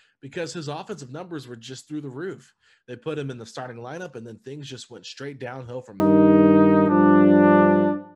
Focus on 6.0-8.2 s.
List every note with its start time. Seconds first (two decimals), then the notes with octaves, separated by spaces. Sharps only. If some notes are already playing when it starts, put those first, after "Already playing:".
Already playing: G2 D#3 D#4
6.88 G2 F3 D4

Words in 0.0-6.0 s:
because his offensive numbers were just through the roof. They put him in the starting lineup and then things just went straight downhill from